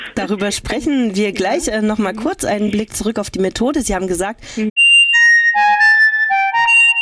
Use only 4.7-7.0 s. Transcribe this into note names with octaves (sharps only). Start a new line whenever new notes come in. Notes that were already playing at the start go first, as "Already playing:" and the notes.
F7
A#6
G#5
A6
G5
A#5
F7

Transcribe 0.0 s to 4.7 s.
Darüber sprechen wir gleich äh, noch mal kurz einen Blick zurück auf die Methode. Sie haben gesagt, mhm.